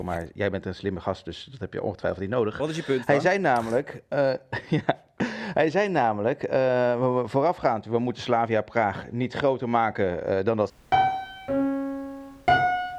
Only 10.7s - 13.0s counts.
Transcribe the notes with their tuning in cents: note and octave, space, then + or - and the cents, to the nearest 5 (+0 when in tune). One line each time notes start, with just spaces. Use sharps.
G5 -45
C#4 -20
F#5 -35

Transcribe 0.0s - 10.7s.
Maar jij bent een slimme gast, dus dat heb je ongetwijfeld niet nodig. Wat is je punt? Hij zei namelijk, ja, hij zei namelijk, uh, voorafgaand, we moeten Slavia Praag niet groter maken uh, dan dat